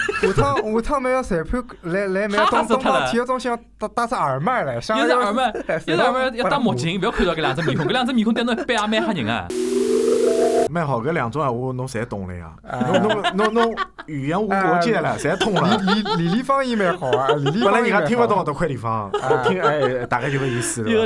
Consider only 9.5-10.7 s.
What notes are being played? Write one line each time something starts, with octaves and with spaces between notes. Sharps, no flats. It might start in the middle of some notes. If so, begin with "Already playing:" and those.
Already playing: B3 E4 F#4
B3 G4
A4
E4
A#4
B3 B4
E5
E4
F5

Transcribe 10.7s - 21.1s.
蛮好，搿两种闲话侬侪懂了呀。啊侬侬侬侬语言无国界了，侪通了。李李李丽芳音蛮好啊，李丽芳本来人家音蛮好听勿懂搿块地方，我听哎，大概就搿意思一个。